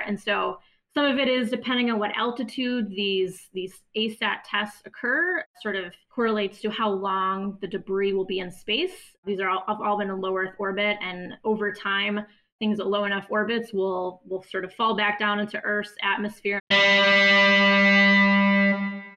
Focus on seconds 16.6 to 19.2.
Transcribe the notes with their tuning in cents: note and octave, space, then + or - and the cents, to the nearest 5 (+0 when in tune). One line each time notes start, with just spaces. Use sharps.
G3 +20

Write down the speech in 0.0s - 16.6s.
And so some of it is depending on what altitude these these ASAT tests occur, sort of correlates to how long the debris will be in space. These are all, have all been in low Earth orbit, and over time, things at low enough orbits will will sort of fall back down into Earth's atmosphere